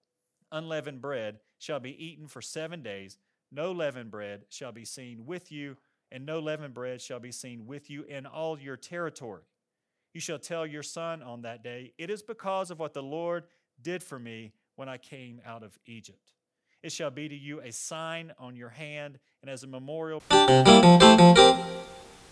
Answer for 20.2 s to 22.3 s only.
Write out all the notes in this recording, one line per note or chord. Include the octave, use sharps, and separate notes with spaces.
D4 G4
C3
G3 A#3 E4
F3
A3 E4 G4 C5
F3
C4 G4 A#4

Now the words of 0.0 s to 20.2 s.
Unleavened bread shall be eaten for seven days. No leavened bread shall be seen with you, and no leavened bread shall be seen with you in all your territory. You shall tell your son on that day, It is because of what the Lord did for me when I came out of Egypt. It shall be to you a sign on your hand and as a memorial